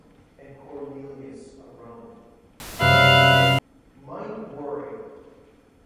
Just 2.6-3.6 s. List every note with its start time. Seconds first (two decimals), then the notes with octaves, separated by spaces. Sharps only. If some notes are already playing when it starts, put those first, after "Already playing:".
2.80 F#2 C3 G3 B4 E5 F5 F#6